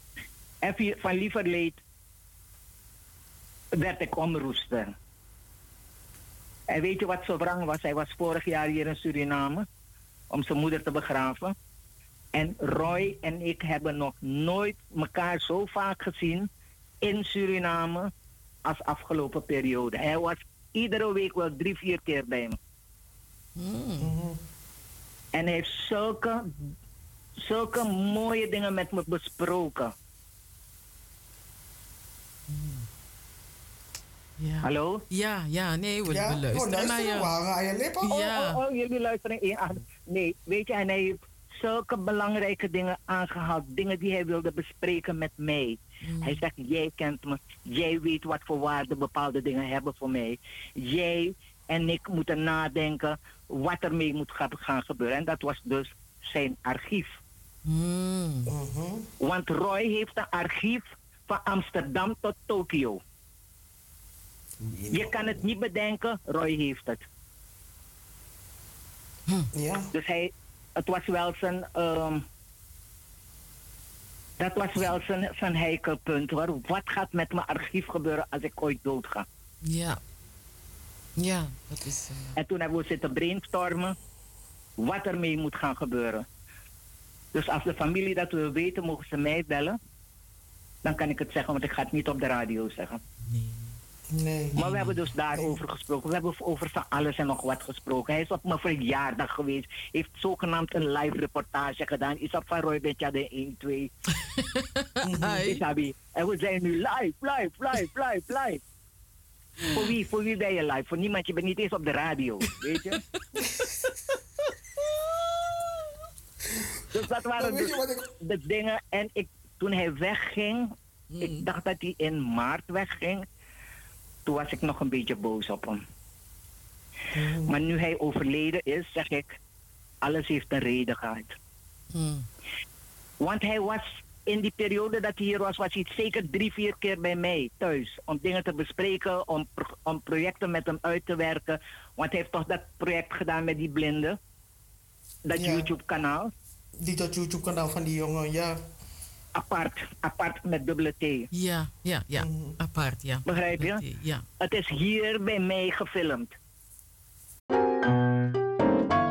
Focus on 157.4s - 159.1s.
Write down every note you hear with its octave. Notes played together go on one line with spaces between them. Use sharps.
C4 F#4 G4 A#4 G#5
B2 B3 G6
G4
D#3 G3 A3 A#3 C4 C#4
G1 E3 E4 F5 C#6 G#6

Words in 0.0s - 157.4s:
En van lieverleed werd ik omroester. En weet je wat zo wrang was? Hij was vorig jaar hier in Suriname om zijn moeder te begraven. En Roy en ik hebben nog nooit elkaar zo vaak gezien in Suriname als afgelopen periode. Hij was iedere week wel drie, vier keer bij me. En hij heeft zulke, zulke mooie dingen met me besproken. Ja. Hallo? Ja, ja, nee, we, Ja, we luisteren naar je. Waar aan je lippen? Ja. Oh, oh, oh, jullie luisteren één aan. Nee, weet je, en hij heeft zulke belangrijke dingen aangehaald. Dingen die hij wilde bespreken met mij. Hij zegt, jij kent me. Jij weet wat voor waarde bepaalde dingen hebben voor mij. Jij en ik moeten nadenken wat er mee moet gaan, gebeuren. En dat was dus zijn archief. Hmm. Want Roy heeft een archief van Amsterdam tot Tokio. Je kan het niet bedenken, Roy heeft het. Ja. Dus hij, het was wel zijn, ehm, dat was wel zijn, zijn heikelpunt hoor. Wat gaat met mijn archief gebeuren als ik ooit dood ga? Ja. Ja, dat is... eh, En toen hebben we zitten brainstormen wat er mee moet gaan gebeuren. Dus als de familie dat wil weten, mogen ze mij bellen. Dan kan ik het zeggen, want ik ga het niet op de radio zeggen. Nee. Maar we hebben dus daarover gesproken. We hebben over van alles en nog wat gesproken. Hij is op mijn verjaardag geweest. Heeft zogenaamd een live reportage gedaan. Is op van Roy Betja de 1, 2. Isabi. En we zijn nu live, live, live, live, live. Voor wie, voor wie ben je live? Voor niemand. Je bent niet eens op de radio. Weet je? dus dat waren dus de dingen. En ik, toen hij wegging, ik dacht dat hij in maart wegging. Toen was ik nog een beetje boos op hem. Maar nu hij overleden is, zeg ik, alles heeft een reden gehad. Want hij was in die periode dat hij hier was, was hij zeker drie, vier keer bij mij thuis. Om dingen te bespreken, om, om projecten met hem uit te werken. Want hij heeft toch dat project gedaan met die blinden. Dat Ja. YouTube-kanaal. Die dat YouTube-kanaal van die jongen, ja. Apart, apart met dubbele T. Ja, ja, ja. Apart, ja. Begrijp je? Ja. Het is hier bij mij gefilmd.